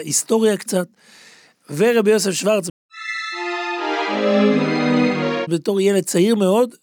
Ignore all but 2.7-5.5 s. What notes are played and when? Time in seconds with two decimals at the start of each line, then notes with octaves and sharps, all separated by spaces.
2.89 E6 A6 B6 C7
3.31 F4 A5 D#6
3.73 D#4 G4 A#4 F5 G#5 B5
4.07 G#3 C4 G#4 D5 E6
4.45 D#3 G3 B3 D#6 C7
5.09 F4 A#4 C#5